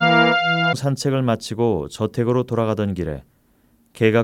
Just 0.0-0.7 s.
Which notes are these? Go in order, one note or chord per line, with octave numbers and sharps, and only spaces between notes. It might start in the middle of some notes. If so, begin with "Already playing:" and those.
Already playing: E3 A#3 F5
E3